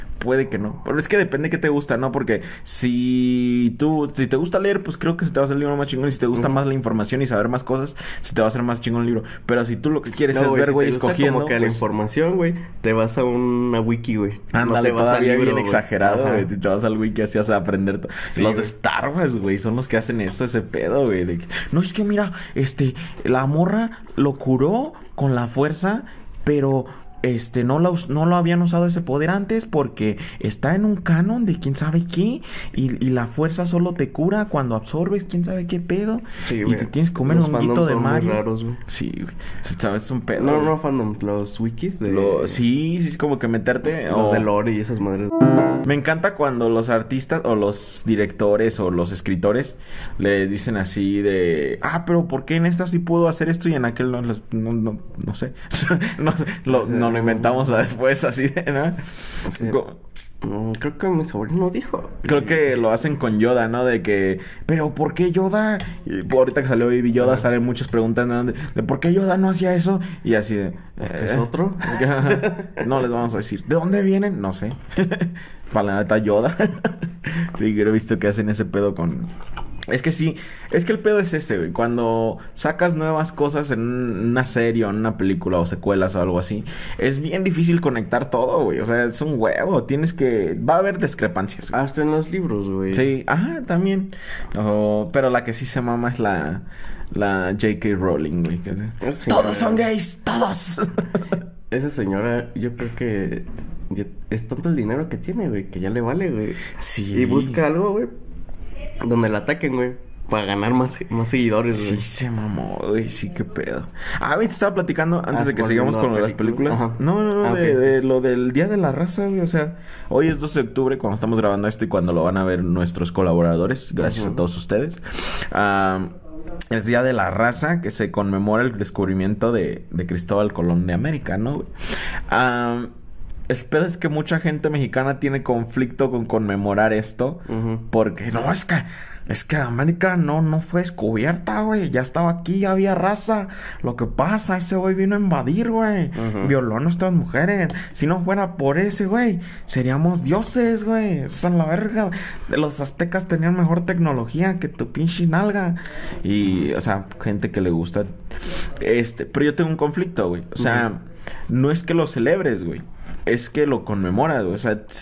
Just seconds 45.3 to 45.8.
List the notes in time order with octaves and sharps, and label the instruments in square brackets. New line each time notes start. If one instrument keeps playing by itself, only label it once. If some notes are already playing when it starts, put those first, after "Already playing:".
Already playing: [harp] E4
[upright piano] C3 D#3
C2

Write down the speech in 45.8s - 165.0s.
me encanta cuando los artistas o los directores o los escritores le dicen así de, ah, pero ¿por qué en esta sí puedo hacer esto y en aquel no? No, no, no sé. no. Lo, no lo no. Después así de, ¿no? Sí. Mm, creo que mi sobrino dijo. Creo que lo hacen con Yoda, ¿no? De que, pero ¿por qué Yoda? Y ahorita que salió Baby Yoda salen muchas preguntas de por qué Yoda no hacía eso y así de, ¿Es eh, otro? no les vamos a decir. ¿De dónde vienen? No sé. Para la neta, Yoda. sí, que he visto que hacen ese pedo con. Es que sí, es que el pedo es ese, güey. Cuando sacas nuevas cosas en un- una serie o en una película o secuelas o algo así, es bien difícil conectar todo, güey. O sea, es un huevo. Tienes que. Va a haber discrepancias. güey. Hasta en los libros, güey. Sí, ajá, también. Oh, pero la que sí se mama es la. La J.K. Rowling, güey. Sí, todos güey. son gays, todos. Esa señora, yo creo que ya- es tanto el dinero que tiene, güey, que ya le vale, güey. sí. Y busca algo, güey, donde la ataquen, güey, para ganar más, más seguidores, Sí güey. se mamó, güey, sí, qué pedo. Ah, güey, te estaba platicando antes Ah, de que sigamos con lo de las películas. Ajá. No, no, no, Ah, de, lo del Día de la Raza, güey. O sea, hoy es 12 de octubre cuando estamos grabando esto y cuando lo van a ver nuestros colaboradores. Gracias a todos ustedes. Ah, es Día de la Raza que se conmemora el descubrimiento de, de Cristóbal Colón de América, ¿no? güey? Ah, el pedo es que mucha gente mexicana tiene conflicto con conmemorar esto. Porque no, es que, es que América no, no fue descubierta, güey. Ya estaba aquí, ya había raza. Lo que pasa, ese güey vino a invadir, güey. Violó a nuestras mujeres. Si no fuera por ese, güey, seríamos dioses, güey. Son la verga. Los aztecas tenían mejor tecnología que tu pinche nalga. Y, o sea, gente que le gusta. Este, pero yo tengo un conflicto, güey. O sea, no es que lo celebres, güey. Es que lo conmemoras, güey. O sea,